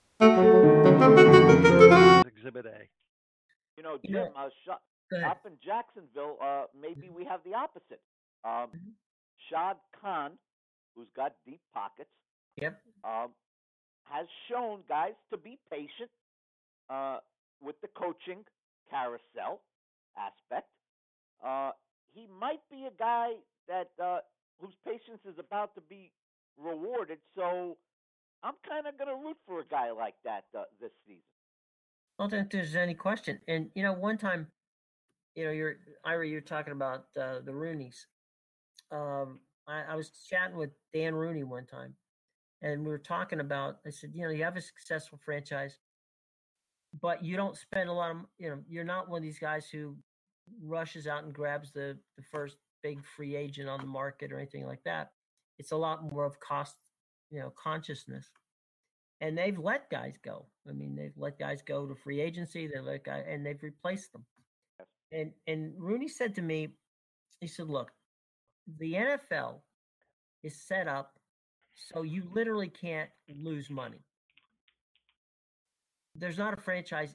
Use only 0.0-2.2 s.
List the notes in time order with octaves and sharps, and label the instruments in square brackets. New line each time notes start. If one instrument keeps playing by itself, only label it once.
[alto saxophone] A3 [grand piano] F#4
[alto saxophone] F#3
[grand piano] A3
[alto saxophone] F#3
[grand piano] D#3
[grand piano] C#3 [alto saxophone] F#3
[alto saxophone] C4
[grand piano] A3
[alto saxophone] F#4
[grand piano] F2
[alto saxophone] F#4
[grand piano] C#3 [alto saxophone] A#4
[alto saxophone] A#4
[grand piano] F3
[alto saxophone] A4
[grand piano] C4 [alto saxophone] F4
[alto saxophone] F#4